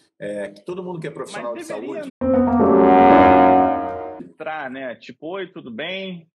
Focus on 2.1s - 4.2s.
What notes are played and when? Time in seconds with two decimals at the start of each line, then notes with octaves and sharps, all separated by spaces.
2.21 C4
2.34 B3
2.47 A#3
2.59 F#2 G3 A3
2.98 G#3 A#3
3.11 D4 E4
3.18 F#4
3.23 D#4 F4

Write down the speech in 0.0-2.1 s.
É, que todo mundo que é profissional Mas de saúde.